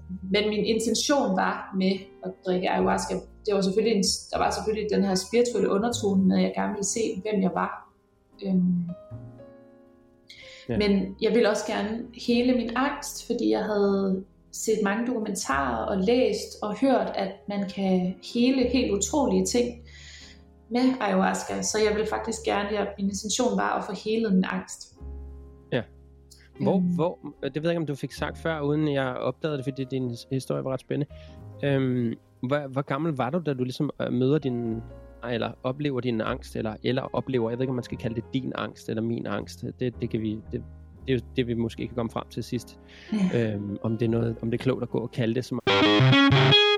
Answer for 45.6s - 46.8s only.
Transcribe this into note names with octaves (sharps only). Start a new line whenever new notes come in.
G4 B4
D#4 G#4
C3
C#4
C#3 G4
G#4